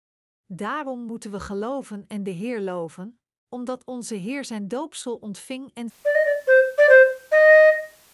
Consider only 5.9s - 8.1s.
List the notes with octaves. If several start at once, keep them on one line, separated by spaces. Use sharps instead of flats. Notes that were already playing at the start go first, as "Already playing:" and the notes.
D5
D#5
D5
C5
D5
C5
D#5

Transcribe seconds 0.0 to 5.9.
Daarom moeten we geloven en de Heer loven, omdat onze Heer zijn doopsel ontving en